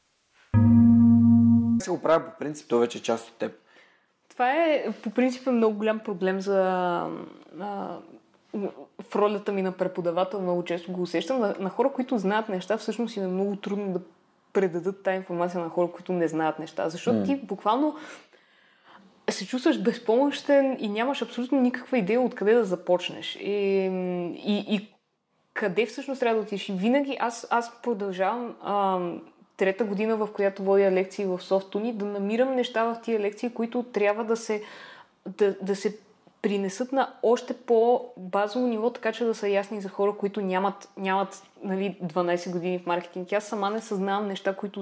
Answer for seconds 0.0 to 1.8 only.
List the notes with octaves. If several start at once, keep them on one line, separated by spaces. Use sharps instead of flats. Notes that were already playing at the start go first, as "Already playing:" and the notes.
G#2 A#3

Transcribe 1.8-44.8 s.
си го правя по принцип, то вече е част от теб. Това е по принцип е много голям проблем за а, в ролята ми на преподавател много често го усещам. На, на хора, които знаят неща, всъщност им е много трудно да предадат тази информация на хора, които не знаят неща. Защото mm. ти буквално се чувстваш безпомощен и нямаш абсолютно никаква идея откъде да започнеш. И, и, и къде всъщност трябва да отидеш. И винаги аз, аз продължавам а, трета година, в която водя лекции в Софтуни, да намирам неща в тия лекции, които трябва да се, да, да се принесат на още по-базово ниво, така че да са ясни за хора, които нямат, нямат нали, 12 години в маркетинг. Аз сама не съзнавам неща, които